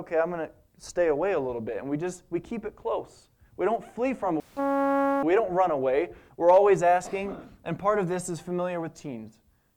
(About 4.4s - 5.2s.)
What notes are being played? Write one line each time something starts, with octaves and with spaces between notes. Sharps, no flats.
C#4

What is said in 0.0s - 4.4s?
Okay, I'm going to stay away a little bit. And we just we keep it close. We don't flee from it.